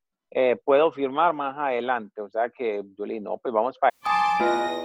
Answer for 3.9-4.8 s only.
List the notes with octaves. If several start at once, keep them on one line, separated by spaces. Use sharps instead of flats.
G#5 A5 C6 D6 D#6
E2 F4 B4 D#5 A#6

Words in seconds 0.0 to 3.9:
Eh, puedo firmar más adelante, o sea que yo le dije, no, pues vamos para